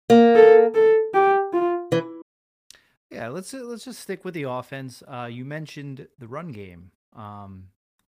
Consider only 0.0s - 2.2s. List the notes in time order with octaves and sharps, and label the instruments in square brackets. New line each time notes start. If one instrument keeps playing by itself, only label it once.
[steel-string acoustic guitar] A#3
[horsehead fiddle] A4
A4
G4
F4
[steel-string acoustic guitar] E3